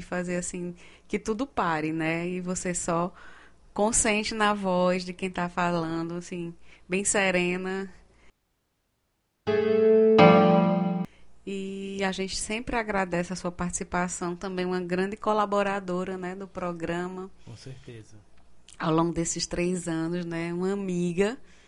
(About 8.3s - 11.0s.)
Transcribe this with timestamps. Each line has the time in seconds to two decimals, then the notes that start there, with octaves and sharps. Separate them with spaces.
9.47 A3 G#4
10.18 F3 G3